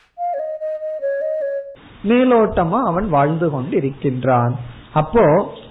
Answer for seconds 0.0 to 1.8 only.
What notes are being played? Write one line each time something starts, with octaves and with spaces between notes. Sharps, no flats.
F5
C#5
D#5
D#5
D#5
C#5
D#5
C#5